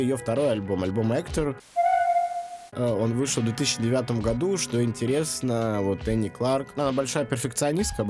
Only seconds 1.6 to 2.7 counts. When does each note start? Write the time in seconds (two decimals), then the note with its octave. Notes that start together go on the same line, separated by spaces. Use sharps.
1.76 F5
1.84 F#5
1.92 F5
2.07 F5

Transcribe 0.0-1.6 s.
ее второй альбом, альбом Actor.